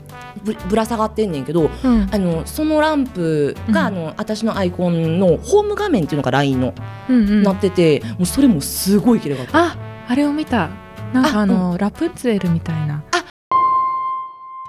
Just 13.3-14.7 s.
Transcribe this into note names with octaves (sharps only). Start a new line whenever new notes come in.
C6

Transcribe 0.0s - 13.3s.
ぶぶら下がってんねんけどうん。あのそのランプが、うん。あの私のアイコンのホーム画面っていうのが LINE の、うんうん。なっててもうそれもすごい綺麗かった。ああれを見た。なんかああの、ラプンツェルみたいな。